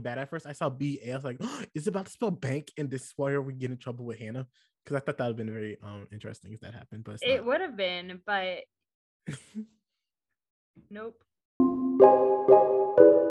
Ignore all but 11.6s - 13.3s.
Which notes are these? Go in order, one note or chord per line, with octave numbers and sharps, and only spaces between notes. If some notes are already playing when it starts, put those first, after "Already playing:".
Already playing: C4 F4
G4 C5 D#5 G#5
G4 C5 D#5 G#5
E4 G#4 B4 D5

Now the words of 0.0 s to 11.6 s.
bad at first. I saw B A. I was like, oh, is it about to spell bank? And this is why we get in trouble with Hanna? Because I thought that would have been very um interesting if that happened. But it would have been, but nope.